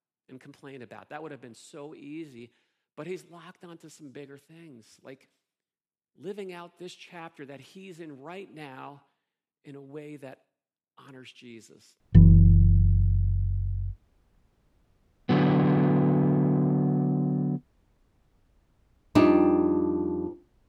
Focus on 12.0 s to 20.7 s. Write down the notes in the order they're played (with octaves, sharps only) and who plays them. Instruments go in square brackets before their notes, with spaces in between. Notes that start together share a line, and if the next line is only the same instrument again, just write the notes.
[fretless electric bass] F#1 E3
[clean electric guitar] D3 F#3 B3
[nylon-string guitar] F2 G3 D4 D#4